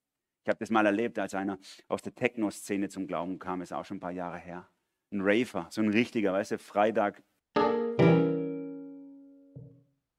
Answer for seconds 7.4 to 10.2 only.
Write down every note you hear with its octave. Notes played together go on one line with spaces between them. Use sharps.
A#3 D4 G#4 A4
E3 G3 C#4 A#4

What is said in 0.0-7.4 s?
Ich habe das mal erlebt, als einer aus der Techno-Szene zum Glauben kam, ist auch schon ein paar Jahre her ein Raver, so ein richtiger, weißt du, Freitag